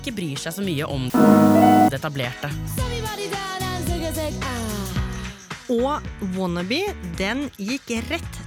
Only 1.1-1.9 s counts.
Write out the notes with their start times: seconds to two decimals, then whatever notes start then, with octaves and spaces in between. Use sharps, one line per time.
1.14 G#2 D#3 F#3 B3 E6
1.55 E5
1.62 F#5